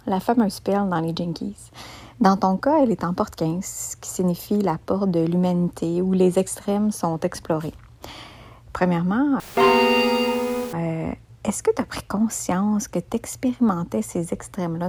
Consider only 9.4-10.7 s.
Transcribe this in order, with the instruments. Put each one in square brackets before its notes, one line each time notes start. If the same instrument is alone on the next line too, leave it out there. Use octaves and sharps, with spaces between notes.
[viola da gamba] A#3 G#4 [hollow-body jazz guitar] B3 F5 [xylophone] G4 C6 [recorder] A#5